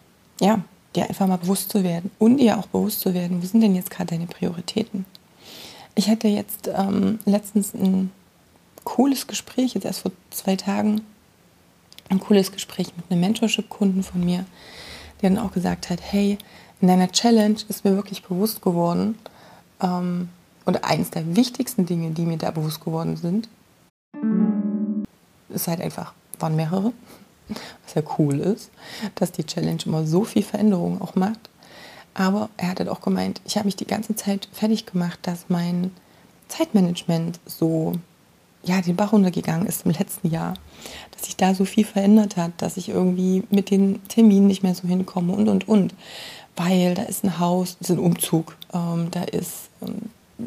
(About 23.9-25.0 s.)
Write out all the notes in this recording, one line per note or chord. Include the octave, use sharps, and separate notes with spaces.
D4
A3
F#3
G#3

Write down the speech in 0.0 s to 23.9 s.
ja, dir einfach mal bewusst zu werden und dir auch bewusst zu werden, wo sind denn jetzt gerade deine Prioritäten? Ich hatte jetzt ähm, letztens ein cooles Gespräch, jetzt erst vor zwei Tagen, ein cooles Gespräch mit einem Mentorship-Kunden von mir, der dann auch gesagt hat, hey, in deiner Challenge ist mir wirklich bewusst geworden, ähm, und eines der wichtigsten Dinge, die mir da bewusst geworden sind,